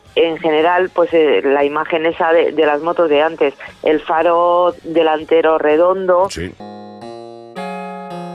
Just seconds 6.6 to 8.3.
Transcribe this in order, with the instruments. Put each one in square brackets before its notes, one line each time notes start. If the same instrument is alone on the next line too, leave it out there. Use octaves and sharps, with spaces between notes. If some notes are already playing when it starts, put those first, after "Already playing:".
Already playing: [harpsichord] G#2 [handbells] F4 A#4
[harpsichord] A#2
[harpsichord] F#3 [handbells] G#4 C#5 F5 G#5
[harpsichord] F3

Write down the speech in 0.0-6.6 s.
en general, pues eh, la imagen esa de, de las motos de antes, el faro delantero redondo, Sí.